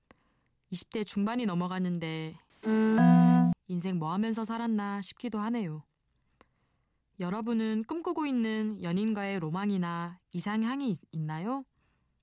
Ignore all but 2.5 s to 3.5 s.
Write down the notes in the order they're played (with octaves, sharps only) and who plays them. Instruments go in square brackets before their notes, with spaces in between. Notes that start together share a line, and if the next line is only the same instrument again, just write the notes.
[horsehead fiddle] A3
[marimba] F3 [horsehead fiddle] B3